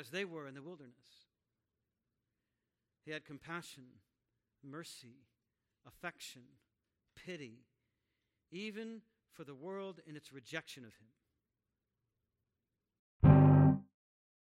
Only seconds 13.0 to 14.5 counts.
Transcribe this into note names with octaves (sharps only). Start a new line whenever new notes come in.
G2 D3 G3 C4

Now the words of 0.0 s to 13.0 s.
as they were in the wilderness. He had compassion, mercy, affection, pity, even for the world in its rejection of him.